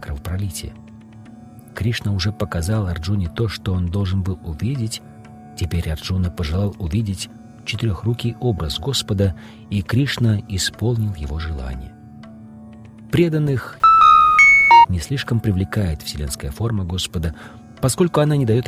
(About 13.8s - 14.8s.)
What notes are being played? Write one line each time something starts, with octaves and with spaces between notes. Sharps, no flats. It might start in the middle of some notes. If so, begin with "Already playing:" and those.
E6
D#6
C#7
A#5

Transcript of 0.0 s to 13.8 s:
кровопролитие. Кришна уже показал Арджуне то, что он должен был увидеть. Теперь Арджуна пожелал увидеть четырехрукий образ Господа, и Кришна исполнил его желание. Преданных